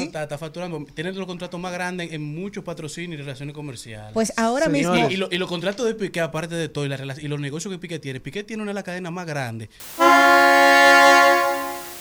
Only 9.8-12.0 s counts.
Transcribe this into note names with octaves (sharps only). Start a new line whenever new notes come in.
C#4 F4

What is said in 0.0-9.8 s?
no está, está facturando. Tiene los contratos más grandes en muchos patrocinios y relaciones comerciales. Pues ahora mismo Y, y lo- y los contratos de Piqué, aparte de todo, y, la y los negocios que Piqué tiene, Piqué tiene una de las cadenas más grandes